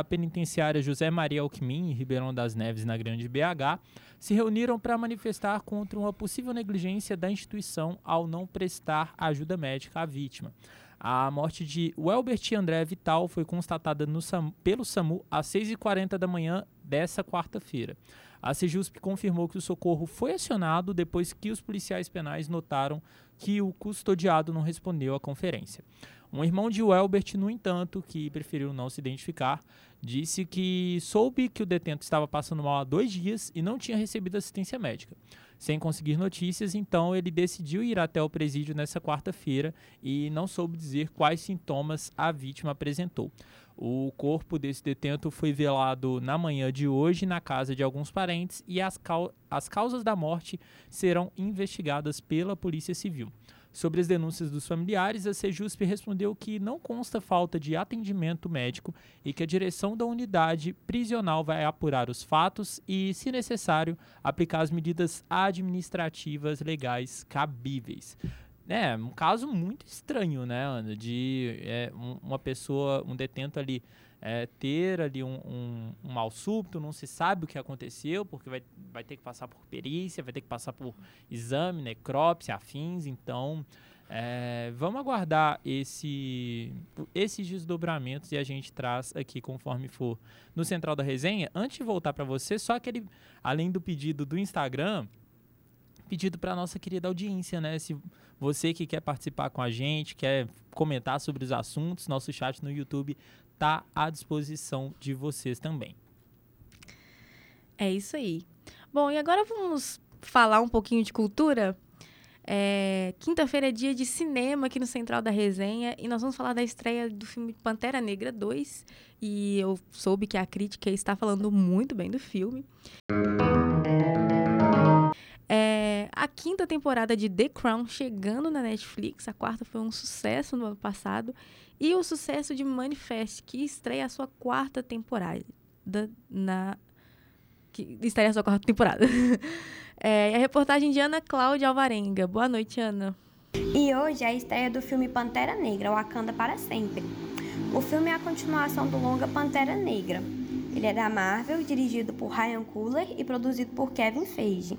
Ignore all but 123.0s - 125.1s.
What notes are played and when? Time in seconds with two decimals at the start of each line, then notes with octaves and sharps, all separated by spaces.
123.09 G#2
123.25 G#2
123.39 E2 B3
123.54 E2
123.70 D#3
123.85 D#3
124.00 E3
124.15 A2
124.30 E3
124.46 A2
124.60 G#2 D#4
124.73 D#3 C#4
124.85 D#4